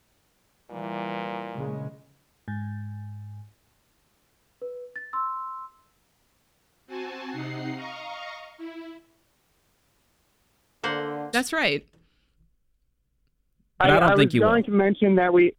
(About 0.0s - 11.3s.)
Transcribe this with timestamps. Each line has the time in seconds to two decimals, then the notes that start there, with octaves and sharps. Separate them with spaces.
0.70 A#2 E3 G3
1.54 A#1 C#3 G#3
2.48 G#2
4.62 B4
4.96 A6
5.13 C6 E6
6.86 C4 F#4 G#5 A5
7.31 C3 D#4 F#5 C7
7.73 D#5 F5 A#5 C#6
8.58 E4
10.84 D3 A#3 C5 F#5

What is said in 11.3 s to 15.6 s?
That's right. But I don't was think you going to mention that we.